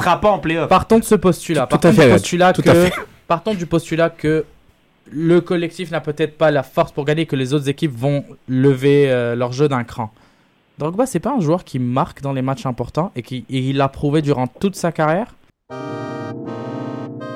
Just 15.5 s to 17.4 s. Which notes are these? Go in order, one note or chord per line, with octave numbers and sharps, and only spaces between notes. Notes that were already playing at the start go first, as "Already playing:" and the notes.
C3 G4 A#4 D#5 G5
D3
A#2
C3
A#2
A2
A#2
A2
A#2 A3 C4 D#4
C3
D3
C5 D#5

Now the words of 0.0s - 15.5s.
sera pas en playoff. Partons de ce postulat. Tout à Partons fait, du postulat Tout que à fait. partons du postulat que le collectif n'a peut-être pas la force pour gagner, que les autres équipes vont lever euh, leur jeu d'un cran. Drogba, c'est pas un joueur qui marque dans les matchs importants et qui et il l'a prouvé durant toute sa carrière.